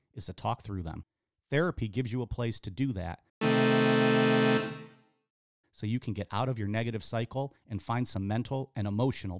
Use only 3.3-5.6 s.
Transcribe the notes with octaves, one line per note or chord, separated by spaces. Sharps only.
C3 D#3 A3